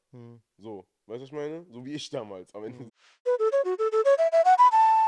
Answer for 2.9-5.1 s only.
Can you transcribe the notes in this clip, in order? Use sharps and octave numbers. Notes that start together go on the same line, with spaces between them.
B4
A4
C#5
F#4
A4
A4
C#5
E5
E5
F#5
B5
A5